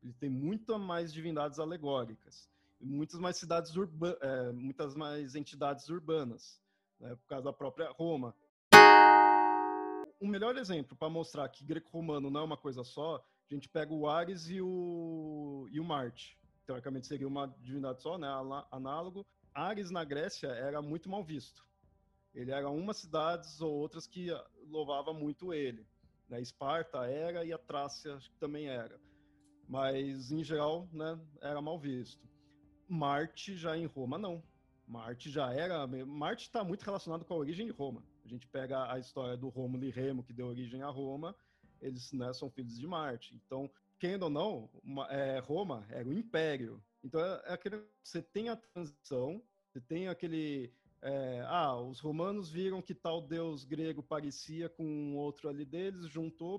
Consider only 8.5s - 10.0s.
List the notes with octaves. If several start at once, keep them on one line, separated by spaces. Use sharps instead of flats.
D#4 F#4 G#4